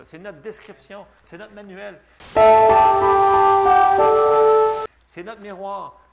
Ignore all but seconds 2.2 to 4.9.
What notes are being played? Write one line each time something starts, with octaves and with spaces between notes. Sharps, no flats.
A4 E5
G4 A5
G4 B5
A5
G4 F#5
A4 D5
A4